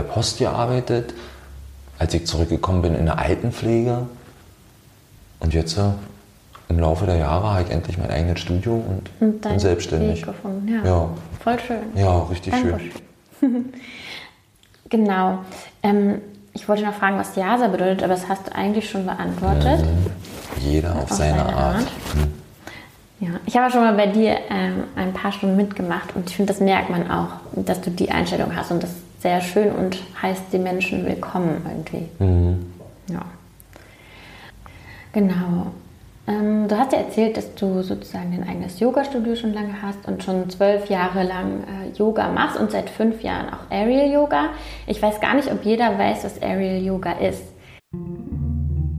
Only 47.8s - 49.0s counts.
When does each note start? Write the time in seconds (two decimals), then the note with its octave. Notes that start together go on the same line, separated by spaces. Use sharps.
47.93 F3
48.06 F3
48.19 A#3
48.27 C#4
48.31 D#2 C#3 A#3
48.69 F3
48.76 D#3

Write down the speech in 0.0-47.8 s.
Post gearbeitet. Als ich zurückgekommen bin in der Altenpflege. Und jetzt im Laufe der Jahre habe ich endlich mein eigenes Studio und, Und bin selbstständig. Weg gefunden. Ja. Ja. Voll schön. Ja, richtig schön. Genau. Ähm, ich wollte noch fragen, was Jasa bedeutet, aber das hast du eigentlich schon beantwortet. Jeder auf, seine, Art. Hm. Ja, ich habe schon mal bei dir ähm, ein paar Stunden mitgemacht und ich finde, das merkt man auch, dass du die Einstellung hast und das ist sehr schön und heißt die Menschen willkommen irgendwie. Mhm. Ja. Genau. Ähm, du hast ja erzählt, dass du sozusagen dein eigenes Yoga-Studio schon lange hast und schon zwölf Jahre lang äh, Yoga machst und seit fünf Jahren auch Aerial Yoga. Ich weiß gar nicht, ob jeder weiß, was Aerial Yoga ist.